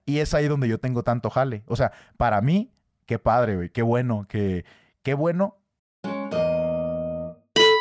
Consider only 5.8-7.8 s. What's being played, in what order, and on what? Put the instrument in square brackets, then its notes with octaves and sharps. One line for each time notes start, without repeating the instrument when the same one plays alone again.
[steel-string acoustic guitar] G#3 C#4
E2 A#3 D#5
[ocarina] A4 [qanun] B5